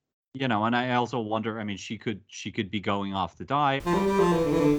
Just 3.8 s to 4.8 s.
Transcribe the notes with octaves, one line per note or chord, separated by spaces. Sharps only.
F3
G3
G3
F3
E3
D3
E3
D3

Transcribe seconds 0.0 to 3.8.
you know, and I also wonder. I mean, she could she could be going off to die.